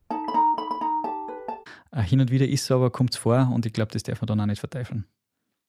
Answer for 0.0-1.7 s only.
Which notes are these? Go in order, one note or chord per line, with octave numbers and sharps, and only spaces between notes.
D#4 A5
B5
D#4 A#5
D#4 B5
B5
D#4 A#5
G4 A5
B4
A5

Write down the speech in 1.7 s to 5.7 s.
Äh, hin und wieder ist es aber, kommt es vor und ich glaube, das darf man dann auch nicht verteufeln.